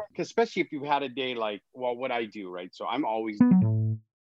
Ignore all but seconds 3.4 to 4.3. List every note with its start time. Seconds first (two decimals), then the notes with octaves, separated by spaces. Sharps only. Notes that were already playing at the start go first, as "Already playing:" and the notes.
3.41 B3
3.51 F#3
3.61 A2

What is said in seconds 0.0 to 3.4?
especially if you've had a day like well what i do right so i'm always